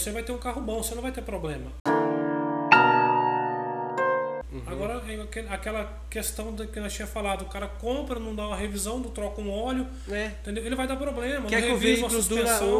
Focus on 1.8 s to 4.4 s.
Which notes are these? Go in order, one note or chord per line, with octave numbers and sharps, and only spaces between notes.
D3 E3 A#3
B2 A#3 B3 A5 A#5 F6
C5